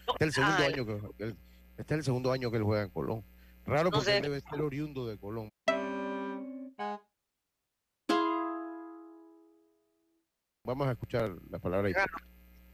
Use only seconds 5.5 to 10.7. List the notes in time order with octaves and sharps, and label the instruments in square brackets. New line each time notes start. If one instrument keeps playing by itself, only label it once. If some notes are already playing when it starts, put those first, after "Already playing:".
[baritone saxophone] G3 [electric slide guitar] C4 C#4 D5 [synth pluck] E5
[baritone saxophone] G#3 [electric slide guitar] F#5
[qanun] E4 G#4 F5 C6